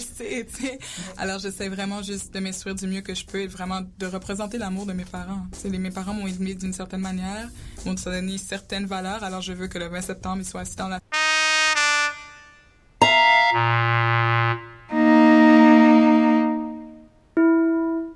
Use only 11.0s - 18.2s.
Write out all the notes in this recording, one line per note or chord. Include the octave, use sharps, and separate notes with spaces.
D#4
D4
E5 F5 A#5
A#2
A#3 D#4
E4